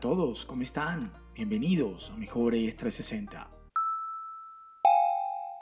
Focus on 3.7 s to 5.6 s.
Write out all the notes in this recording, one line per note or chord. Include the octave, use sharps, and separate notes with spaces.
E6
F5 G5 G#5